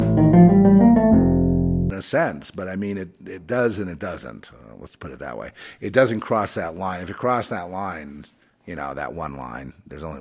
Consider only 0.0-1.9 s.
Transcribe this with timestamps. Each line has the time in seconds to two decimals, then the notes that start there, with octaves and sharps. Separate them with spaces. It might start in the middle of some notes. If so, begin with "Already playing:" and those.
Already playing: A1 A2
0.17 D#3
0.33 F3
0.49 G3
0.65 G3
0.81 A#3
0.96 A3
1.12 F1 F2 C3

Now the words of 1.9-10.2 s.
a sense but i mean it, it does and it doesn't. Uh, let's put it that way. It doesn't cross that line. If it crossed that line you know that one line there's only